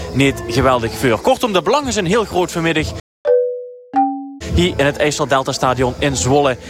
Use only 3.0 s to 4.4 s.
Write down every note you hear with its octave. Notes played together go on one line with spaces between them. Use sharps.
B4 D5
C#4 G5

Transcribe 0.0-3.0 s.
Niet geweldig vuur. Kortom, de belangen zijn heel groot vanmiddag.